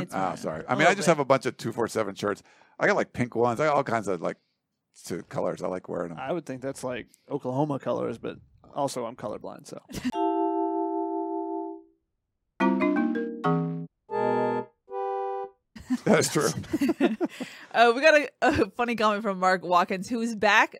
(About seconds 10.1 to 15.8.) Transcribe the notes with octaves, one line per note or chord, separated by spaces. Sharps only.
E4 G4 F5 A5
G3 C4 E4 F4 C5 A#5
D4 F4 D#5
A#3 D#4
A#4
E3 C4 G#4 F#5 C#6
B2 G#3 G#4 A#4 A5
G4 B4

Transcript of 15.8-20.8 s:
that is true. Uh, we got a, a funny comment from Mark Watkins, who's back.